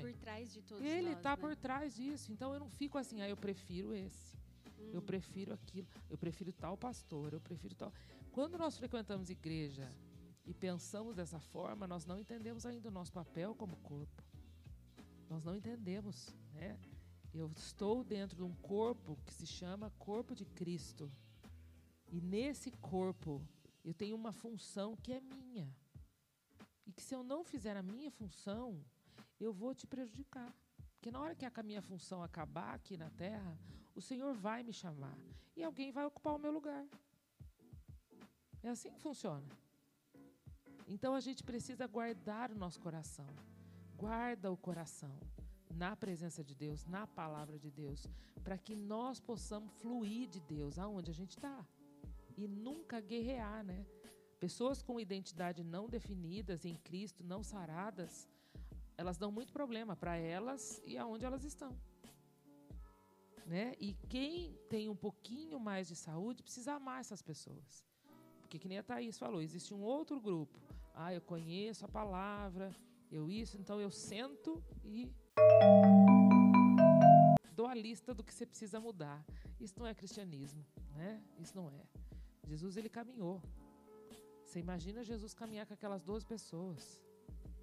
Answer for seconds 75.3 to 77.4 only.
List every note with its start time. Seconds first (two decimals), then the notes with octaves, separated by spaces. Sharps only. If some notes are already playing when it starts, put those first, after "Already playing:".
75.37 A2 D#5
75.50 E5
75.61 G3 D#5
75.84 G3
76.08 B3
76.31 B3
76.54 B3
76.78 D#3 E5
77.01 D#3 F5